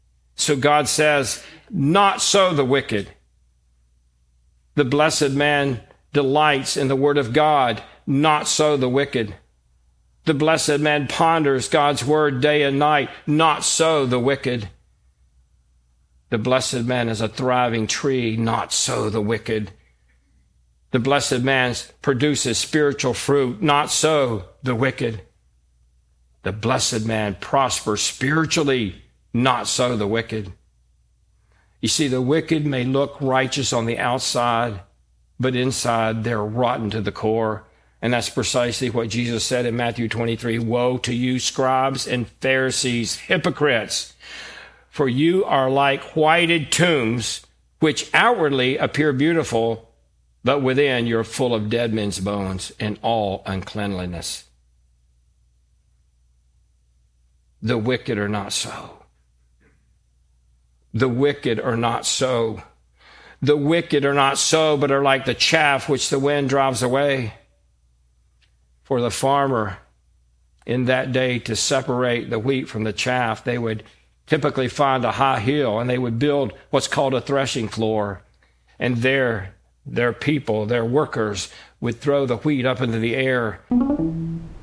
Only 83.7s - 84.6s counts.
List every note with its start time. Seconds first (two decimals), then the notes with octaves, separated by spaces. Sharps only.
83.71 B3
83.80 C#4
83.90 D4
83.99 E3